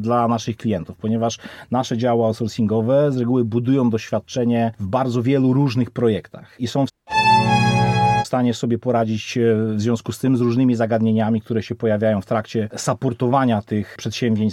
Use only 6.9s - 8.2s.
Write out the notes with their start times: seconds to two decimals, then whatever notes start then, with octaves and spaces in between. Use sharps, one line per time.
7.12 B1 A2 F#3 A3 A5
7.51 G#5
7.90 G#5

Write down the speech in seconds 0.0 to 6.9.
dla naszych klientów, ponieważ nasze działa outsourcingowe z reguły budują doświadczenie w bardzo wielu różnych projektach i są w